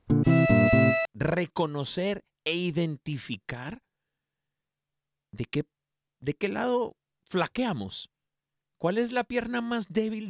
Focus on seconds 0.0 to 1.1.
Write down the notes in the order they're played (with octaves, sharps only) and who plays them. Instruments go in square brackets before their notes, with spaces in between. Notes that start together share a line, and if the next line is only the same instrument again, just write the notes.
[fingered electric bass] A#2 D3
[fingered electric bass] C3 E3 [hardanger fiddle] E5
[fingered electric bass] G2 A#2
A2 C3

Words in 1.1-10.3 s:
reconocer e identificar de qué, de qué lado flaqueamos. ¿Cuál es la pierna más débil